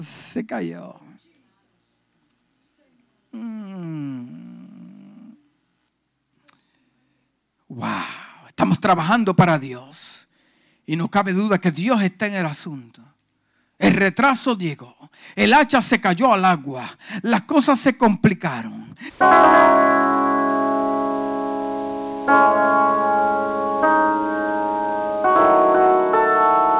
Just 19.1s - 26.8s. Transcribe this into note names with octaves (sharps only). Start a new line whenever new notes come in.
C#3 G#3 F#4
E4
D#4
E4
A2 G#3 C#4
D#4
F#4
D#3 F#3 A3 E4
F#4
A4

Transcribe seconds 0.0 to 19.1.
se cayó. Mm. Wow, estamos trabajando para Dios y no cabe duda que Dios está en el asunto. El retraso llegó, el hacha se cayó al agua, las cosas se complicaron.